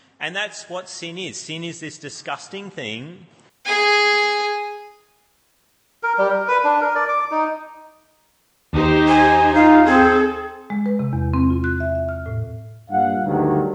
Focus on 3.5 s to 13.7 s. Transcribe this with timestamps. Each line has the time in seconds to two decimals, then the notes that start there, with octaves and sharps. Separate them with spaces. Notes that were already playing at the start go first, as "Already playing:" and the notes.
3.65 G#4 G#5
6.03 A#4
6.18 G3
6.31 A#4
6.48 B4
6.64 D4
6.81 A#4
6.95 D5
7.09 D6
7.31 D#4
8.73 D#2 D#4 G4 C5
9.08 G#5
9.55 D#4 F4 F5
9.86 C4 G#4 A4
10.70 G#3
10.86 B4
10.99 C3
11.13 E2
11.34 C4
11.50 F4
11.64 F#6
11.80 E5
11.95 E5
12.09 F6
12.26 A2
12.91 G2 A#2 F5 F#5
13.25 D2 G2 D3 D#3 F#3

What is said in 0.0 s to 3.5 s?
And that's what sin is. Sin is this disgusting thing